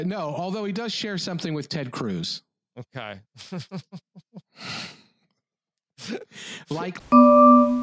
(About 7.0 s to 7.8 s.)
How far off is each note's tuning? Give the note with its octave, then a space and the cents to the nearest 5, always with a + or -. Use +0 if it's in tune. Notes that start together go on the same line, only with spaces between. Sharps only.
B3 -5 D5 +0 D6 +0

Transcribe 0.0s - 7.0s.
no. Although he does share something with Ted Cruz. Okay. like